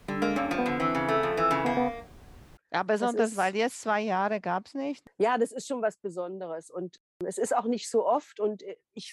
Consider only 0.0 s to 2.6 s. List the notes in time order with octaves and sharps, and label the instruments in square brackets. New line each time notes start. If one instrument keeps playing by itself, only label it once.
[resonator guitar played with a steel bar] D3 [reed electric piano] G3
[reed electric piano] G#3 [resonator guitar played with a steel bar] A#3
[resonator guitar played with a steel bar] G2 [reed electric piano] C#4
[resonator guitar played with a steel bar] F3
[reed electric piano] B3
[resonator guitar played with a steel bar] D3
[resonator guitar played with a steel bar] E3 [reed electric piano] C4
[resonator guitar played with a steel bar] C#3
A3
F2
E3
C#3
[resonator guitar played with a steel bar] A#3 [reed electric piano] B3
[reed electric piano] B3